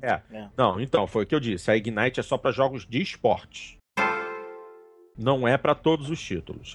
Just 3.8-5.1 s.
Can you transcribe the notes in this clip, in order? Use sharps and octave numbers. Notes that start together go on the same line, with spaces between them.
F4 G4 A4 C5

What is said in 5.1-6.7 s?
não é para todos os títulos.